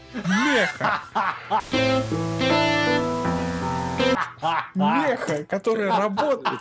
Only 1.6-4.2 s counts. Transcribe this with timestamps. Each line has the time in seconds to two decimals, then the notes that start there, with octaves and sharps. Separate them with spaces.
1.73 A2 C4
2.12 E3
2.41 C4
2.50 D4 E4
2.87 B3
3.25 F2
3.62 C3
4.00 B3 C4